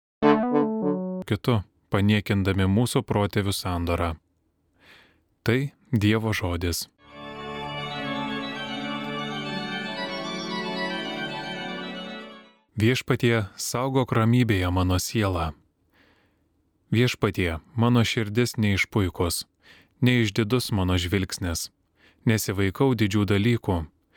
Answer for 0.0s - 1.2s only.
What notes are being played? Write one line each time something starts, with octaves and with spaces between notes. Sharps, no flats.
D3 A3
B3
D3
A3
D3 F#3